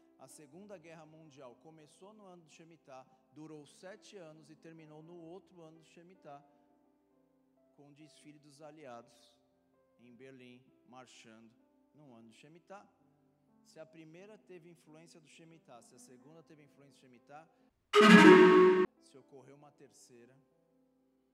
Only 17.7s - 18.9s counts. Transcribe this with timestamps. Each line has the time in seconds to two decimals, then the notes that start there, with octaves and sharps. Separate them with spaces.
17.94 G#4
18.02 A3
18.10 F#3
18.17 D#4
18.25 F#4